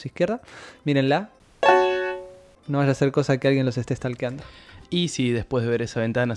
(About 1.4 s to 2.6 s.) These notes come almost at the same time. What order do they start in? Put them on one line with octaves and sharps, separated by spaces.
C#5 A5 F#4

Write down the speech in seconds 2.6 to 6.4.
no vaya a ser cosa que alguien los esté stalkeando. Y si después de ver esa ventana